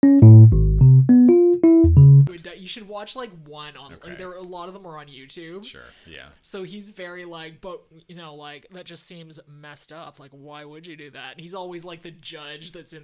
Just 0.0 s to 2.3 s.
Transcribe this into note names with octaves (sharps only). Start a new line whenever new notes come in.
C#4
A2
G#1
C3
B3
F4
E4
E2
C#3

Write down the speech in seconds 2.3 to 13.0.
would, you should watch like one on. Okay. Like there, are, a lot of them are on YouTube. sure. Yeah. So he's very like, but you know, like that just seems messed up. Like, why would you do that? And he's always like the judge that's in